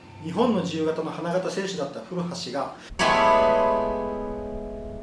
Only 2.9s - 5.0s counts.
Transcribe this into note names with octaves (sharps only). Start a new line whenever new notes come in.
G#3 A3 B3 E4 G4 C#5